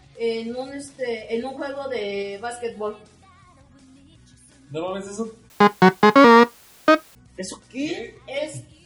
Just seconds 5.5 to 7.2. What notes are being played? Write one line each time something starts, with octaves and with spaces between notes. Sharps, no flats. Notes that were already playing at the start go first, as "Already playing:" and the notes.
G#3
F#3
G#3
C#4
A#3
D#4